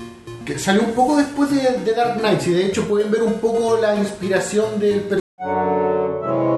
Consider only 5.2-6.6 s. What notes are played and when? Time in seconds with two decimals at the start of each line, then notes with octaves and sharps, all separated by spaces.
5.40 F#2 D3 F#3 F#5
6.21 C3 E3 G#3 C#4 E5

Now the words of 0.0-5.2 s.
que salió un poco después de, de Dark Knight. Y de hecho pueden ver un poco la inspiración del,